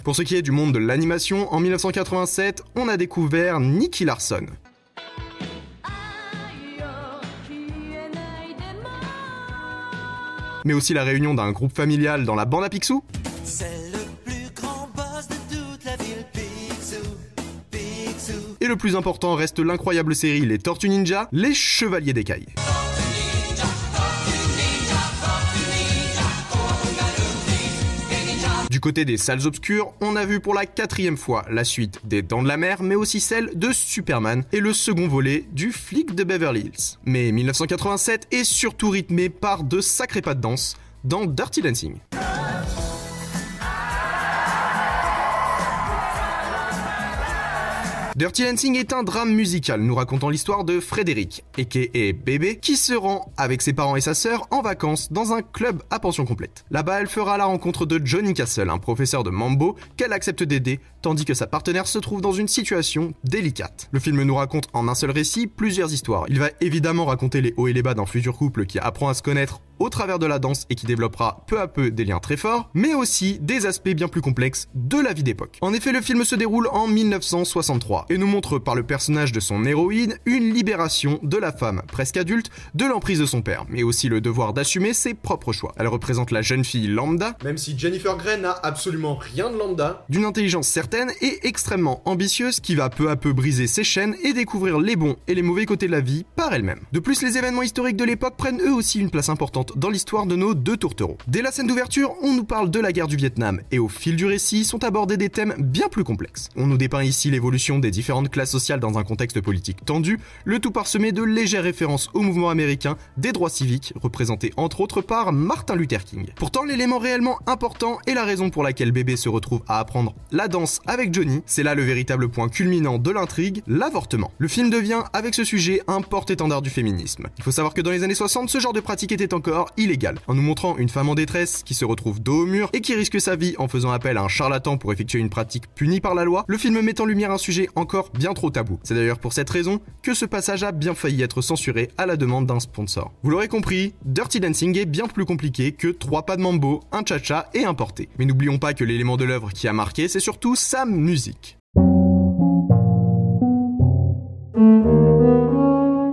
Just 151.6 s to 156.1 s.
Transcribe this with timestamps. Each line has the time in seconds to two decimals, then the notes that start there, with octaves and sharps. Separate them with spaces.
151.76 F2 F#3 C4
152.38 F3 C#4
152.69 G2 A#2 F3
153.41 B3
153.79 F#2 C3
154.55 A3
154.85 D#2
155.19 B3
155.51 C#4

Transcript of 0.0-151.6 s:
Pour ce qui est du monde de l'animation, en 1987, on a découvert Nicky Larson. Mais aussi la réunion d'un groupe familial dans la bande à Picsou, C'est le plus grand boss de toute la ville, Picsou, Picsou. et le plus important reste l'incroyable série Les Tortues Ninja, les Chevaliers d'Écaille. Du côté des salles obscures, on a vu pour la quatrième fois la suite des Dents de la Mer, mais aussi celle de Superman et le second volet du flic de Beverly Hills. Mais 1987 est surtout rythmé par de sacrés pas de danse dans Dirty Dancing. Dirty Dancing est un drame musical nous racontant l'histoire de Frédéric, et bébé, qui se rend avec ses parents et sa sœur en vacances dans un club à pension complète. Là-bas, elle fera la rencontre de Johnny Castle, un professeur de mambo qu'elle accepte d'aider, tandis que sa partenaire se trouve dans une situation délicate. Le film nous raconte en un seul récit plusieurs histoires. Il va évidemment raconter les hauts et les bas d'un futur couple qui apprend à se connaître au travers de la danse et qui développera peu à peu des liens très forts, mais aussi des aspects bien plus complexes de la vie d'époque. En effet, le film se déroule en 1963 et nous montre par le personnage de son héroïne une libération de la femme presque adulte de l'emprise de son père, mais aussi le devoir d'assumer ses propres choix. Elle représente la jeune fille lambda, Même si Jennifer Grey n'a absolument rien de lambda, d'une intelligence certaine et extrêmement ambitieuse qui va peu à peu briser ses chaînes et découvrir les bons et les mauvais côtés de la vie par elle-même. De plus, les événements historiques de l'époque prennent eux aussi une place importante dans l'histoire de nos deux tourtereaux. Dès la scène d'ouverture, on nous parle de la guerre du Vietnam et au fil du récit sont abordés des thèmes bien plus complexes. On nous dépeint ici l'évolution des différentes classes sociales dans un contexte politique tendu, le tout parsemé de légères références au mouvement américain des droits civiques, représenté entre autres par Martin Luther King. Pourtant, l'élément réellement important et la raison pour laquelle bébé se retrouve à apprendre la danse avec Johnny, c'est là le véritable point culminant de l'intrigue, l'avortement. Le film devient, avec ce sujet, un porte-étendard du féminisme. Il faut savoir que dans les années 60, ce genre de pratique était encore illégal, en nous montrant une femme en détresse qui se retrouve dos au mur et qui risque sa vie en faisant appel à un charlatan pour effectuer une pratique punie par la loi, le film met en lumière un sujet encore bien trop tabou. C'est d'ailleurs pour cette raison que ce passage a bien failli être censuré à la demande d'un sponsor. Vous l'aurez compris, Dirty Dancing est bien plus compliqué que trois pas de mambo, un cha-cha et un porté. Mais n'oublions pas que l'élément de l'œuvre qui a marqué, c'est surtout sa musique.